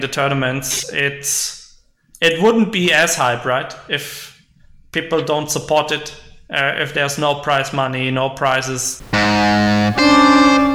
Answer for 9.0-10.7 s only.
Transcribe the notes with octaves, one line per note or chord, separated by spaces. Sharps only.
G#2
C#4 D4 C5 D5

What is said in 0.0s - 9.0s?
the tournaments, it's it wouldn't be as hype, right? If people don't support it, uh, if there's no prize money, no prizes,